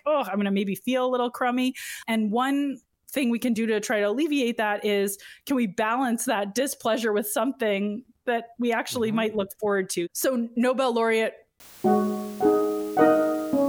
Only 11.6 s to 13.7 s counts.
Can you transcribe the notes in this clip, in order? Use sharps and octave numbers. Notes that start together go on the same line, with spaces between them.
G#3 F#4 D#5 F#5
D#4 G#4 F#5
D#4 A#4 D#5 F#5
C#4